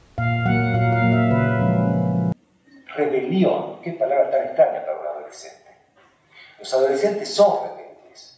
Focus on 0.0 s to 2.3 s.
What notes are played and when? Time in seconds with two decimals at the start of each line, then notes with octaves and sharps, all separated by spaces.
0.18 A#2 F5
0.46 F#3 A#3 F#5
0.74 A#2 F5
0.92 F5
1.02 F#3 A#3
1.12 E5
1.31 C#3 B4
1.59 F3 G#3 C#4
1.88 C#3
2.16 F3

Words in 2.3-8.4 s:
Rebelión, qué palabra tan extraña para un adolescente. Los adolescentes son